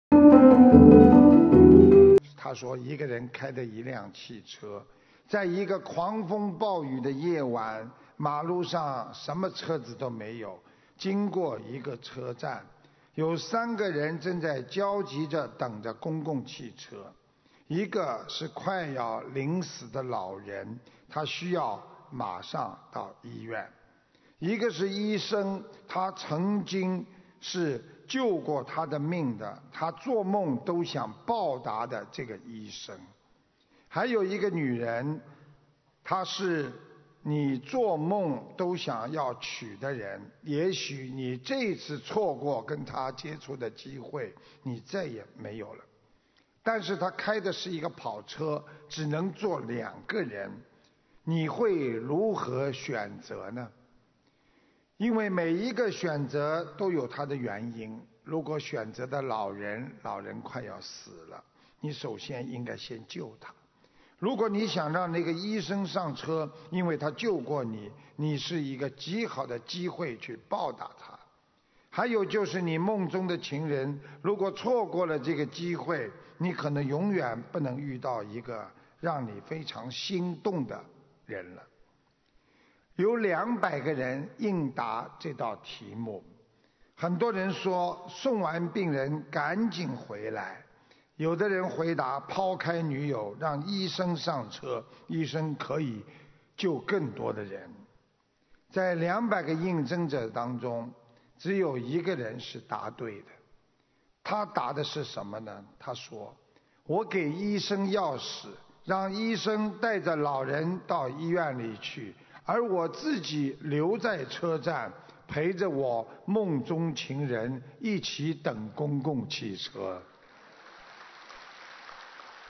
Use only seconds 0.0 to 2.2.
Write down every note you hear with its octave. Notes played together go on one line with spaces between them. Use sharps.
D4
C4
B3
E2 D3 G3 A3
B3
D4
E4
E2 D3 G3 F#4
G4
G4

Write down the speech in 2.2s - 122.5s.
他说，一个人开的一辆汽车，在一个狂风暴雨的夜晚，马路上什么车子都没有。经过一个车站，有三个人正在焦急着等着公共汽车。一个是快要临死的老人，他需要马上到医院；一个是医生，他曾经是。救过他的命的，他做梦都想报答的这个医生，还有一个女人，她是你做梦都想要娶的人。也许你这次错过跟他接触的机会，你再也没有了。但是他开的是一个跑车，只能坐两个人，你会如何选择呢？因为每一个选择都有它的原因。如果选择的老人，老人快要死了，你首先应该先救他。如果你想让那个医生上车，因为他救过你，你是一个极好的机会去报答他。还有就是你梦中的情人，如果错过了这个机会，你可能永远不能遇到一个让你非常心动的人了。有两百个人应答这道题目，很多人说送完病人赶紧回来，有的人回答抛开女友让医生上车，医生可以救更多的人。在两百个应征者当中，只有一个人是答对的，他答的是什么呢？他说：“我给医生钥匙，让医生带着老人到医院里去。”而我自己留在车站，陪着我梦中情人一起等公共汽车。